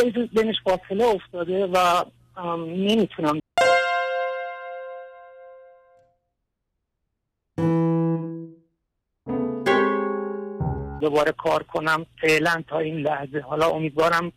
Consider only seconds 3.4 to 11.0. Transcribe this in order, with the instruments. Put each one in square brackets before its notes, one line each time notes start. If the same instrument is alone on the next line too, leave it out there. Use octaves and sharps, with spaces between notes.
[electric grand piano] C5 F5
[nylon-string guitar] E3
[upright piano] C#3 A3 B3
[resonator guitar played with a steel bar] G#3 G4 C#5 [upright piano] C4 A4 A#4
[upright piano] C#2